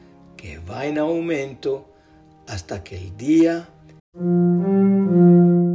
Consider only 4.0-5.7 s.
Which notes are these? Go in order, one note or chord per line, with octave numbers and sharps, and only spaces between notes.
F3
G3
F3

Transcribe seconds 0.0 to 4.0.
que va en aumento hasta que el día